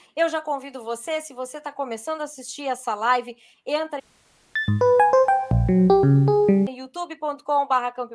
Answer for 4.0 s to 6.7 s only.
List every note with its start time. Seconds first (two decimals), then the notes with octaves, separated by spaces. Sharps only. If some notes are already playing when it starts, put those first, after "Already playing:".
4.55 A6
4.68 G#2
4.81 B4
5.00 G#5
5.13 C5
5.28 G5
5.51 A#1
5.69 F#3
5.90 G4
6.03 C#3
6.28 G#4
6.49 G3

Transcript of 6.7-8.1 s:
em youtube.com.br Campo